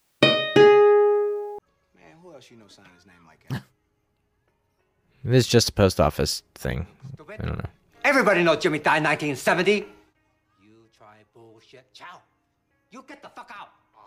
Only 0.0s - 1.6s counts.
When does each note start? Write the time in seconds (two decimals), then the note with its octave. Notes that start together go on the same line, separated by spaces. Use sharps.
0.23 D#5
0.56 G#4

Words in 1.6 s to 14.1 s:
Man, who else you know sign his name like that? It is just a post office thing. I don't know. Everybody knows Jimmy died in 1970. You try bullshit. Chow. You get the fuck out.